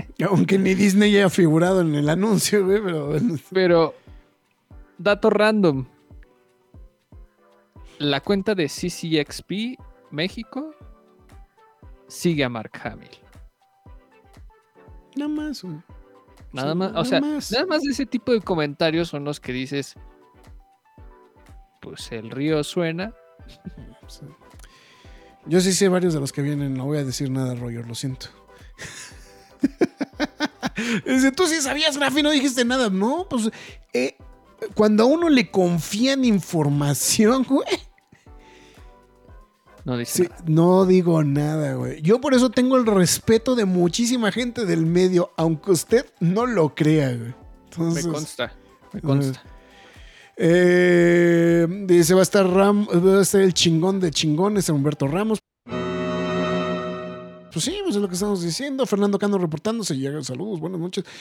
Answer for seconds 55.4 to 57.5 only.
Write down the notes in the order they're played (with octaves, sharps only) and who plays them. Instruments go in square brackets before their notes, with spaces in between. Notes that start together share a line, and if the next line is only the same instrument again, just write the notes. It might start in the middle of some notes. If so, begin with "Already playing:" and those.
[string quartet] F2 B2 B3 F#4 D#5 E6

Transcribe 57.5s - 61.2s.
Pues sí, pues es lo que estamos diciendo. Fernando Cano reportándose. Llega, saludos, buenas noches.